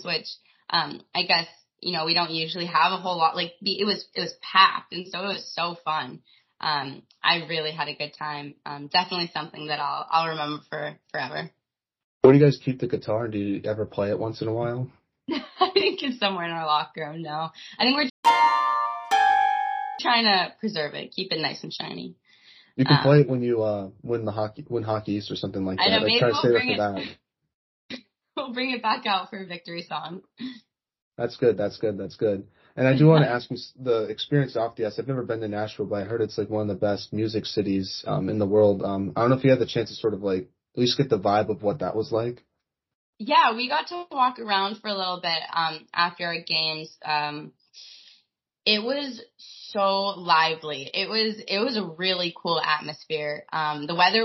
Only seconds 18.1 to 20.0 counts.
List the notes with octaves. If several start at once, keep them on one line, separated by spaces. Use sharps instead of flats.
D5 F5 A#5 C6
A4 G5 G#5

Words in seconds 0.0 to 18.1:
which um, I guess you know we don't usually have a whole lot. Like it was it was packed, and so it was so fun. Um, I really had a good time. Um, definitely something that I'll I'll remember for forever. Where do you guys keep the guitar? Do you ever play it once in a while? I think it's somewhere in our locker room. No, I think we're